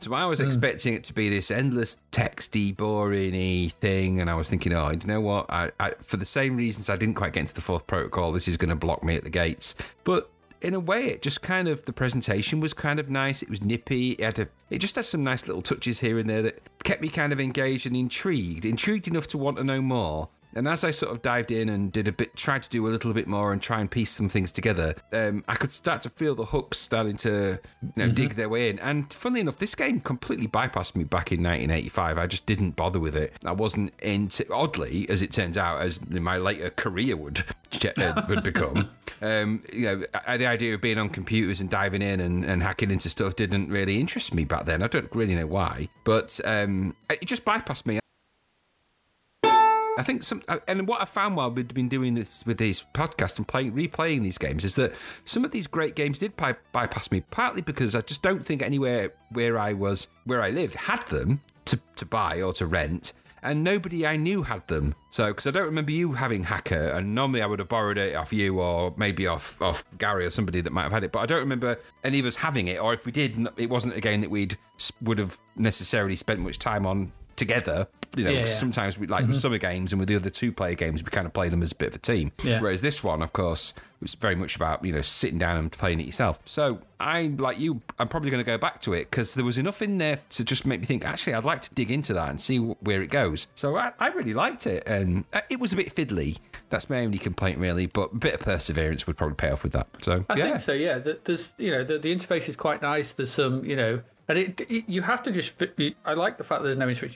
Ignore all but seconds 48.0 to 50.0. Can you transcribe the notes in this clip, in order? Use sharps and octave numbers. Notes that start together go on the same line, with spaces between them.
A4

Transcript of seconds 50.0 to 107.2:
I think some, uh, and what I found while we've been doing this with these podcasts and playing, replaying these games is that some of these great games did by, bypass me, partly because I just don't think anywhere where I was, where I lived, had them to, to buy or to rent and nobody I knew had them. So, because I don't remember you having Hacker, and normally I would have borrowed it off you or maybe off off Gary or somebody that might have had it, but I don't remember any of us having it. Or if we did, it wasn't a game that we'd would have necessarily spent much time on together. You know, Yeah, yeah. sometimes we like with summer games and with the other two player games, we kind of played them as a bit of a team. Yeah. Whereas this one, of course, was very much about you know sitting down and playing it yourself. So I, like you, I'm probably going to go back to it because there was enough in there to just make me think. Actually, I'd like to dig into that and see wh- where it goes. So I, I really liked it, and uh, it was a bit fiddly. That's my only complaint, really. But a bit of perseverance would probably pay off with that. So I yeah. think so. Yeah, Th- there's you know the, the interface is quite nice. There's some you know, and it, it you have to just. I like the fact that there's no interface.